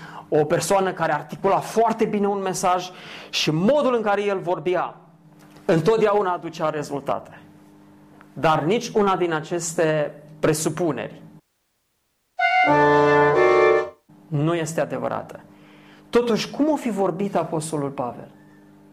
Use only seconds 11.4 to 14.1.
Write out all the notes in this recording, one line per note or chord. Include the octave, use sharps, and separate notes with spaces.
F5 F#5
F2 D3 D4
F2 D#3 F4 F#4 A4 D5